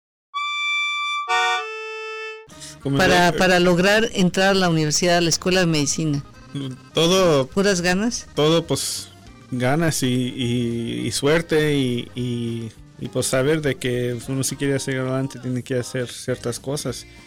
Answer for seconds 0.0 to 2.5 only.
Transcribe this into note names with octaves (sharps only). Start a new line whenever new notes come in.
D6
F#4 A#4 D6
A4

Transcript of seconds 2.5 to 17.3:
Para, era, para lograr entrar a la universidad, a la escuela de medicina. Todo. ¿Puras ganas? Todo, pues, ganas y, y, y suerte y, y, y, pues saber de que uno si quiere seguir adelante tiene que hacer ciertas cosas.